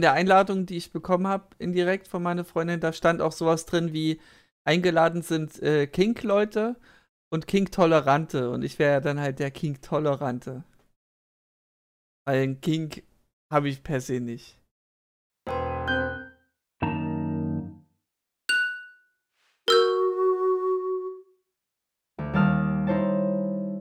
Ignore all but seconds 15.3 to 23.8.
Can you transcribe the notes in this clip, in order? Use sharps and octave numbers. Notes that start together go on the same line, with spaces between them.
E1 B4 C5 G5 C6
C4 F#6 G6
F#2 D#3 A#3 D#4 A5 A#5
F#6 F7
F#4 A#4 E6 G6
D2
D#2 G3 A5 D#6 F6
D#4 E4 C5 C#5 A5